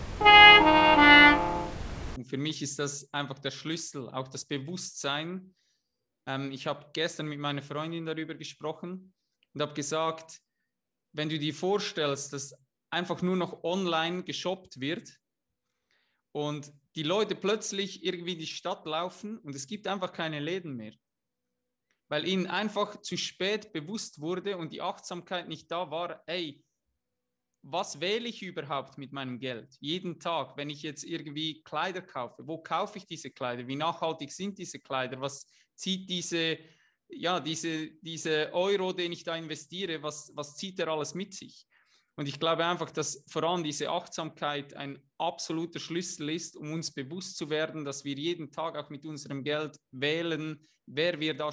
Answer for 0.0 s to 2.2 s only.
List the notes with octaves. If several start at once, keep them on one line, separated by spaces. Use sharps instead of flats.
G#2 F3 G#4
D#4
D4